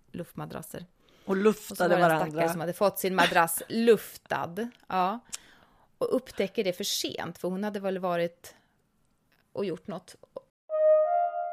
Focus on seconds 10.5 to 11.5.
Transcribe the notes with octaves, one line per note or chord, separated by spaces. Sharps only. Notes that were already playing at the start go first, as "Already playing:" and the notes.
D#5
F5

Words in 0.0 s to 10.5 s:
luftmadrasser. Och Och så luftade var det en varandra. som hade fått sin madrass luftad. Ja. Och upptäcker det för sent, för hon hade väl varit och gjort något.